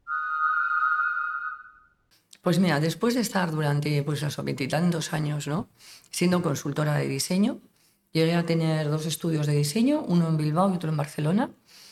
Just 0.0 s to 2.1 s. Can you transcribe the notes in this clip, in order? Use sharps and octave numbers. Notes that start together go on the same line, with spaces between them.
D#6 F6 F#6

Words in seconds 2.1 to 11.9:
Pues mira, después de estar durante pues esos veintitantos años, ¿no? Siendo consultora de diseño, llegué a tener dos estudios de diseño, uno en Bilbao y otro en Barcelona,